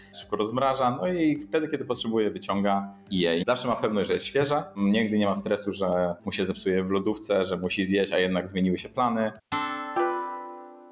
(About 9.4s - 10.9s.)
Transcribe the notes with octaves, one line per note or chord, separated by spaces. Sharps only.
C4 D4 A4
F4 G4 B4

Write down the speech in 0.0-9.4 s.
szybko rozmraża, no i wtedy, kiedy potrzebuje, wyciąga i je. Zawsze ma pewność, że jest świeża, nigdy nie ma stresu, że mu się zepsuje w lodówce, że musi zjeść, a jednak zmieniły się plany.